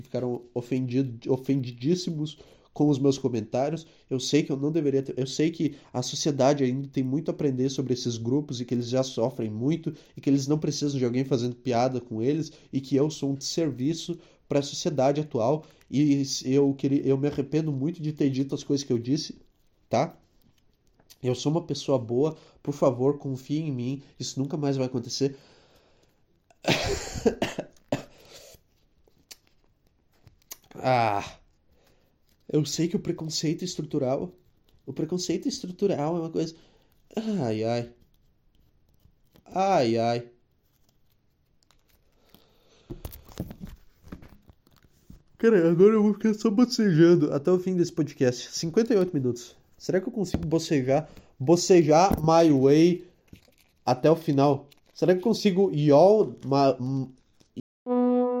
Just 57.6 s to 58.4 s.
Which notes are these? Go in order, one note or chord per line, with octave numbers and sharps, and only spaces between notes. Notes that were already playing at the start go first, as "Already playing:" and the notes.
B3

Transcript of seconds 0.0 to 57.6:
ficaram ofendido, ofendidíssimos com os meus comentários. Eu sei que eu não deveria ter, eu sei que a sociedade ainda tem muito a aprender sobre esses grupos e que eles já sofrem muito e que eles não precisam de alguém fazendo piada com eles e que eu sou um serviço para a sociedade atual e eu queria, eu me arrependo muito de ter dito as coisas que eu disse, tá? Eu sou uma pessoa boa, por favor, confie em mim, isso nunca mais vai acontecer. ah, eu sei que o preconceito estrutural, o preconceito estrutural é uma coisa. Ai, ai. Ai, ai. Cara, agora eu vou ficar só bocejando até o fim desse podcast. 58 minutos. Será que eu consigo bocejar, bocejar my way até o final? Será que eu consigo yawn my,